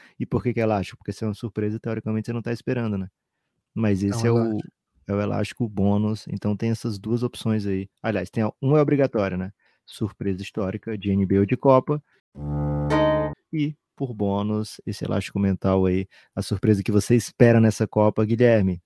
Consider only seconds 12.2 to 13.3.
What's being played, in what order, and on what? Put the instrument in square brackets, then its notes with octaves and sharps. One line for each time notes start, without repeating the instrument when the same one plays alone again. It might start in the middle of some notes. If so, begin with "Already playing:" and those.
[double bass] D2
[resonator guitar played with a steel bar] G#3 D#4 A4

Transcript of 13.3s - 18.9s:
e por bônus, esse elástico mental aí, a surpresa que você espera nessa Copa, Guilherme.